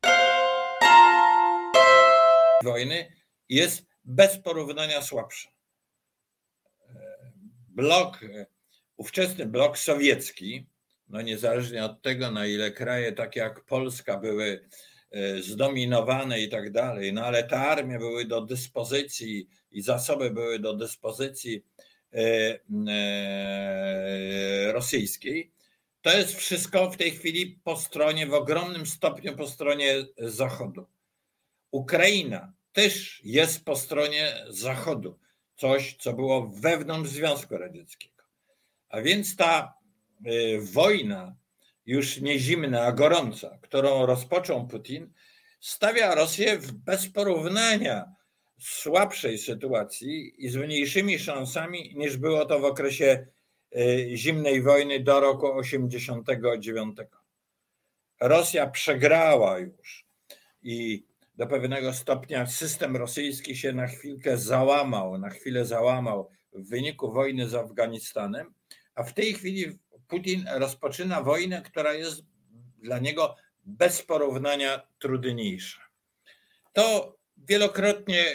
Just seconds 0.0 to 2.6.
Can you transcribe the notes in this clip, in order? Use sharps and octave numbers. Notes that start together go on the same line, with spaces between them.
C5 F5 F#5
F4 A5 A#5
C5 E5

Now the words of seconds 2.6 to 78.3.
wojny jest bez porównania słabsza. Blok, ówczesny blok sowiecki, no niezależnie od tego, na ile kraje takie jak Polska były e, zdominowane i tak dalej, no ale te armie były do dyspozycji i zasoby były do dyspozycji e, e, rosyjskiej, to jest wszystko w tej chwili po stronie, w ogromnym stopniu po stronie Zachodu. Ukraina też jest po stronie Zachodu, coś, co było wewnątrz Związku Radzieckiego. A więc ta wojna, już nie zimna, a gorąca, którą rozpoczął Putin, stawia Rosję w bez porównania słabszej sytuacji i z mniejszymi szansami niż było to w okresie y, zimnej wojny do roku 89. Rosja przegrała już i do pewnego stopnia system rosyjski się na chwilkę załamał, na chwilę załamał w wyniku wojny z Afganistanem, a w tej chwili Putin rozpoczyna wojnę, która jest dla niego bez porównania trudniejsza. To wielokrotnie